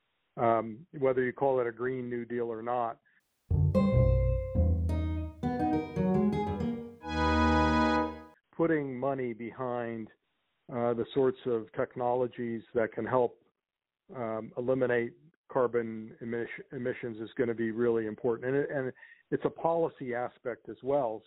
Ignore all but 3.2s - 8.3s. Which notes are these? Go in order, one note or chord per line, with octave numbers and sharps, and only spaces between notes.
F#2 D3
G3 C5
A#1 F#2 B2
E2 G2
D#4
B3
D#4
A#4
F#3
G#3
G#4
G2
A#3
D#2 D#4 B4 G#5